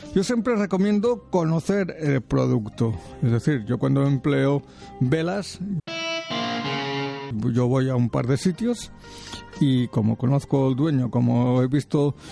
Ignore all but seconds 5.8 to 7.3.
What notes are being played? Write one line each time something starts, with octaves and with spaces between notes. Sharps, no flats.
E4
A#3 C5
C#3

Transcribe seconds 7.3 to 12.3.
yo voy a un par de sitios y como conozco al dueño, como he visto